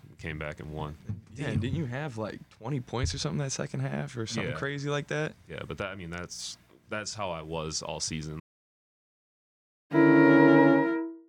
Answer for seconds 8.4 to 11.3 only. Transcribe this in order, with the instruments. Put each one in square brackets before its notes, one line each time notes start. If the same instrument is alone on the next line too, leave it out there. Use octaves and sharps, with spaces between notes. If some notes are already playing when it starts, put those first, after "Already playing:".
[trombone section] D3 D#3 C#4 [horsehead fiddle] E4 A#4